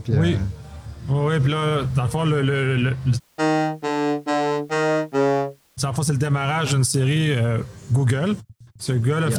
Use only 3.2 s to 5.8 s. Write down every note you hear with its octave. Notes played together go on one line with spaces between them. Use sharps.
D#3
D3
D3
D#3
C#3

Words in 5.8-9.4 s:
c'est le démarrage d'une série Google. Ce Google offre Yeah.